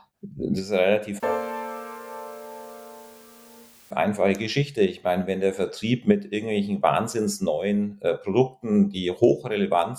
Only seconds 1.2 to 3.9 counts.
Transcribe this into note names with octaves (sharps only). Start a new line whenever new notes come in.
A#3 A4 C5 D5 A5